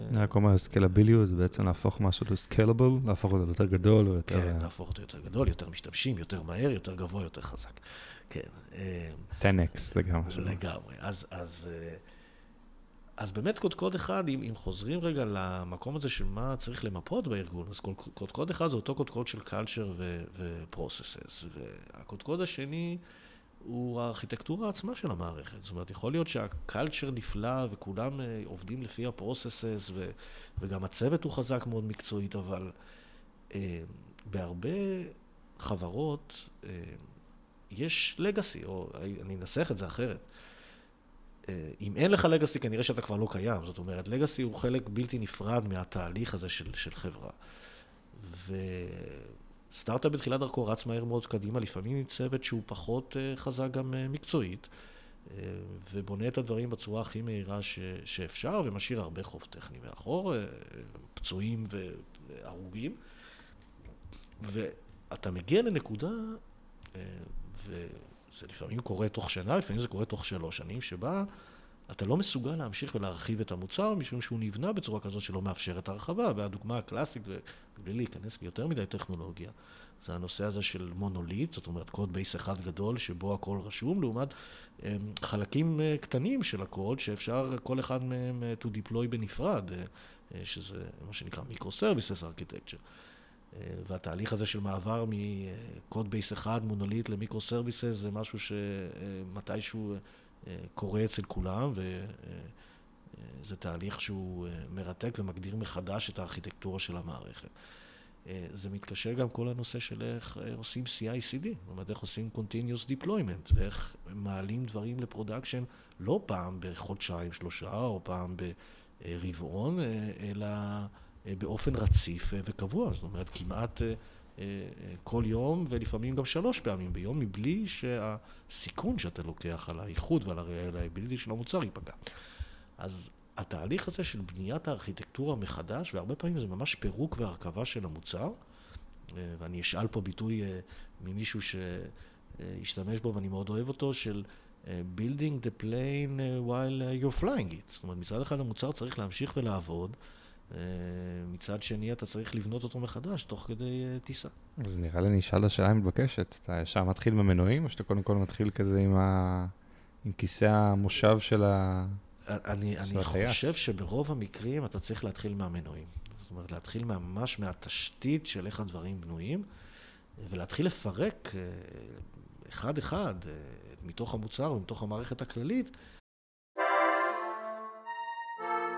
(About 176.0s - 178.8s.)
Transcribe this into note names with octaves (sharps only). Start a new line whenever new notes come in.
E4 G4 C5 D5 F5
F4
A3
A#5
F3 A#3 A4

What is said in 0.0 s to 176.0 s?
אני רק אומר, סקלביליות, זה בעצם להפוך משהו לסקלבל, להפוך זה ליותר גדול או יותר... כן, להפוך אותו יותר גדול, יותר משתמשים, יותר מהר, יותר גבוה, יותר חזק. כן. אה, 10x, זה גם משהו. לגמרי. אז, אז, אה, אז באמת קודקוד אחד, אם, אם חוזרים רגע למקום הזה של מה צריך למפות בארגון, אז קודקוד אחד זה אותו קודקוד של culture ו-processes, והקודקוד השני הוא הארכיטקטורה עצמה של המערכת. זאת אומרת, יכול להיות שהקלצ'ר נפלא וכולם אה, עובדים לפי ה-processes, וגם הצוות הוא חזק מאוד מקצועית, אבל אה, בהרבה חברות אה, יש לגאסי, או אני אנסח את זה אחרת. אה, אם אין לך לגאסי, כנראה שאתה כבר לא קיים. זאת אומרת, לגאסי הוא חלק בלתי נפרד מהתהליך הזה של, של חברה. וסטארט-אפ בתחילת דרכו רץ מהר מאוד קדימה, לפעמים עם צוות שהוא פחות אה, חזק גם אה, מקצועית, ובונה את הדברים בצורה הכי מהירה ש, שאפשר, ומשאיר הרבה חוב טכני מאחור, פצועים והרוגים. ואתה מגיע לנקודה, ו... זה לפעמים קורה תוך שנה, לפעמים זה קורה תוך שלוש שנים, שבה אתה לא מסוגל להמשיך ולהרחיב את המוצר, משום שהוא נבנה בצורה כזאת שלא מאפשרת הרחבה. והדוגמה הקלאסית, ובלי להיכנס ליותר מדי טכנולוגיה, זה הנושא הזה של מונוליט, זאת אומרת קוד בייס אחד גדול שבו הכל רשום, לעומת אמ, חלקים אה, קטנים של הקוד שאפשר כל אחד מהם אה, to deploy בנפרד, אה, שזה מה שנקרא Architecture. אה, והתהליך הזה של מעבר מ code base אחד, מונוליט ל microservices, זה משהו שמתישהו קורה אצל כולם, וזה תהליך שהוא אה, מרתק ומגדיר מחדש את הארכיטקטורה של המערכת. זה מתקשר גם כל הנושא של איך עושים CI/CD, זאת אומרת איך עושים Continuous Deployment, ואיך מעלים דברים ל production לא פעם בחודשיים, שלושה, או פעם ברבעון, אלא... אה, באופן רציף אה, וקבוע, זאת אומרת כמעט אה, כל יום ולפעמים גם שלוש פעמים ביום, מבלי שהסיכון שאתה לוקח על האיחוד ועל הרעיליביליטי של המוצר ייפגע. אז התהליך הזה של בניית הארכיטקטורה מחדש, והרבה פעמים זה ממש פירוק והרכבה של המוצר, ואני אשאל פה ביטוי ממישהו שהשתמש בו ואני מאוד אוהב אותו, של building the plane while you're flying it. זאת אומרת, מצד אחד המוצר צריך להמשיך ולעבוד. אה, מצד שני, אתה צריך לבנות אותו מחדש, תוך כדי אה, טיסה. אז נראה לי נשאל השאלה המתבקשת, אתה ישר מתחיל במנועים, או שאתה קודם כל מתחיל כזה עם, ה... עם כיסא המושב של, ה... אני, אני? חושב שברוב המקרים אתה צריך להתחיל מהמנועים. זאת אומרת, להתחיל ממש מהתשתית של איך הדברים בנויים, ולהתחיל לפרק אה, אחד-אחד מתוך המוצר ומתוך המערכת הכללית.